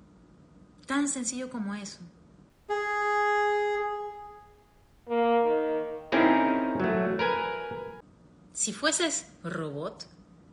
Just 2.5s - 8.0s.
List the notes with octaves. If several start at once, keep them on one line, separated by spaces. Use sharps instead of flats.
G#4
A#3
D#3
C4 C#4 D#4 E4 G#4 A#4
F#3 A3
A#4 B4 G#5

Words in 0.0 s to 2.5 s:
Tan sencillo como eso.